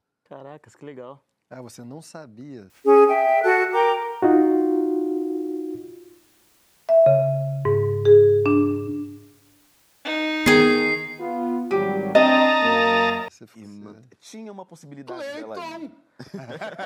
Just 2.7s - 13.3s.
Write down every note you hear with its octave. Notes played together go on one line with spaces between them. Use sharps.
C#4 G#4
E5 G5
F#4 A4 F#6
A#4 G5 A#5 D6
D#4 F4 F#4
E5
C#3
G#2
G#4
D4
D#4
D#3 B3 G#4 C7
B3 F4
G#1 F#3 G3 G4
C4 D4 D#5 A5 A#5 D#6
F#2 A#3